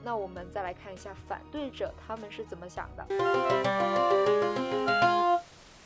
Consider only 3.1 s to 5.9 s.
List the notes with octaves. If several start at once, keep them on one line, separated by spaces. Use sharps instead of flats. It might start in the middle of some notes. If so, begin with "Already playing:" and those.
Already playing: G3
F4
F5
C4
E5
G3
G3 D5
F4
C4
G3
G#3
F4
C4
G#3
G#3 F5
F4